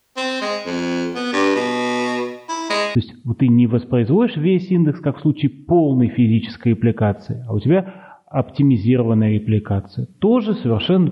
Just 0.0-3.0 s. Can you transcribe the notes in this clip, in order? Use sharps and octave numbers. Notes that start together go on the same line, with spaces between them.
C4
G#3
F2
B3
G2
B2
E4
G#3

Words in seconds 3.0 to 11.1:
есть вот ты не воспроизводишь весь индекс, как в случае полной физической репликации, а у тебя оптимизированная репликация. Тоже совершенно